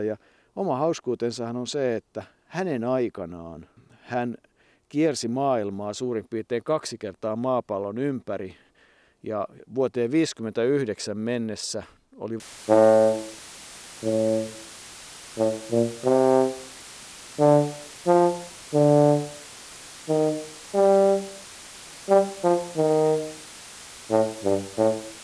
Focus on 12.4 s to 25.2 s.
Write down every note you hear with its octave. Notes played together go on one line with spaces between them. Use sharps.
A2
A2
A2
A#2
C3
D3
F3
D3
D#3
G3
G3
F3
D#3
A2
G2
A2